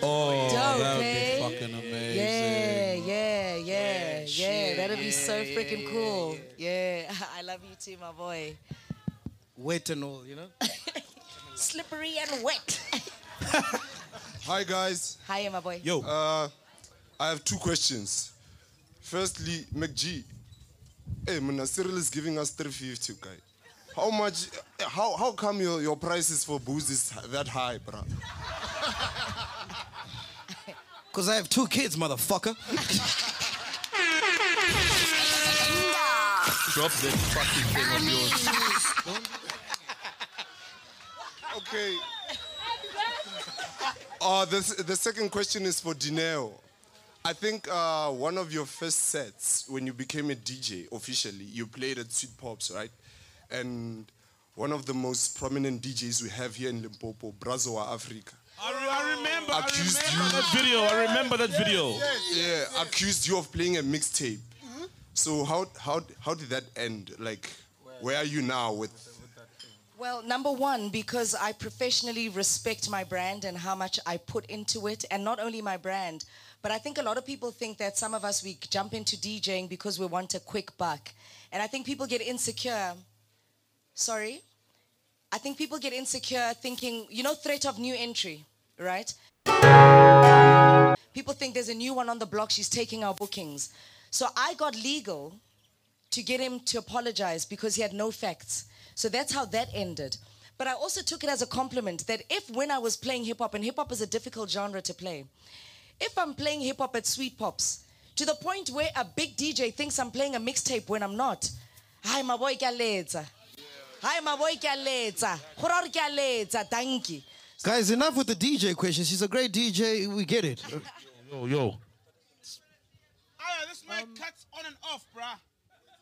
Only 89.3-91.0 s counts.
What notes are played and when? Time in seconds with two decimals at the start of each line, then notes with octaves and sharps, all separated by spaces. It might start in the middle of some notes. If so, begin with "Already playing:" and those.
89.46 F#4 G4 A4
89.62 C#3 E3 B3 C#4 G#4 A#4
90.23 E3 C#4 F#5 G5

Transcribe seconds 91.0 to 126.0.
People think there's a new one on the block. She's taking our bookings, so I got legal to get him to apologize because he had no facts. So that's how that ended. But I also took it as a compliment that if when I was playing hip hop, and hip hop is a difficult genre to play, if I'm playing hip hop at Sweet Pops, to the point where a big DJ thinks I'm playing a mixtape when I'm not, hi my boy Kaletsa. Hi my boy Kaletsa. Horor Kaletsa, thank you. Guys, enough with the DJ questions. He's a great DJ. We get it. Yo, yo. Ah, this mic cuts on and off, bruh.